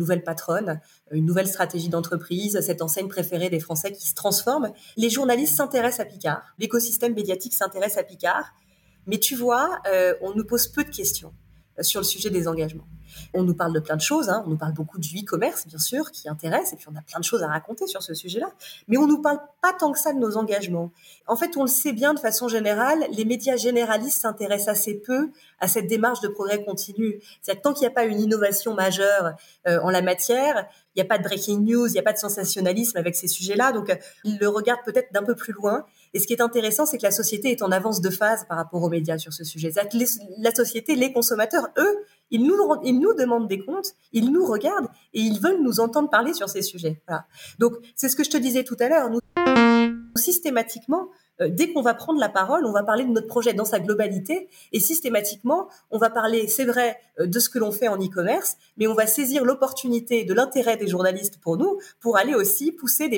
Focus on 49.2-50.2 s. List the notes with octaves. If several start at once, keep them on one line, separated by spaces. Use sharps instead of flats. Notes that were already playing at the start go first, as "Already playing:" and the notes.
F4
C4
A#3